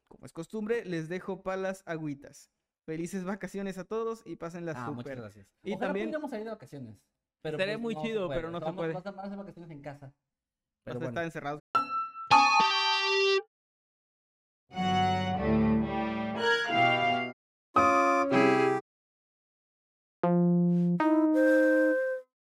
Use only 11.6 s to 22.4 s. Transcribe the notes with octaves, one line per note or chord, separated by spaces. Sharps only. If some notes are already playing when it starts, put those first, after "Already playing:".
E6
G#5 A5 C#6 D#6
G4
G1 F#3 F#5
D2 A2 G3 A3
A2 G3
A#4 F#6 G#6
B2 E4 G4 F5
C#4 F4 D6 D#6
C3 G3 E4 G4 G#4
F3
D#4 E4
C5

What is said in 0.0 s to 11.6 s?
Como es costumbre, les dejo palas agüitas. Felices vacaciones a todos y pásenlas Ah, muchas súper. gracias. Y Ojalá también- pudiéramos salir de vacaciones. Pero Estaría pues, muy no chido, pero no se puede. Vamos a hacer vacaciones en casa. Pero bueno, estar encerrados.